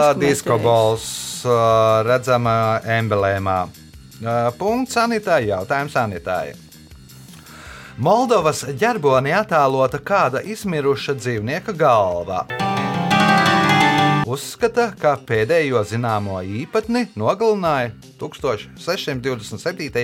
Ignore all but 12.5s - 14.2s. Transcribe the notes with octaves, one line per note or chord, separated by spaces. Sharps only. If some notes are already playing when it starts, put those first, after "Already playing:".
Already playing: B2 A4
G3
C#3
F3
G#3 G4
F#4
F3 G4
E4
G3 F#4
D3
G#4
D3 A4
G3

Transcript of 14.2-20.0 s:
Uzskata, ka pēdējo zināmo īpatni nogalināja 1627.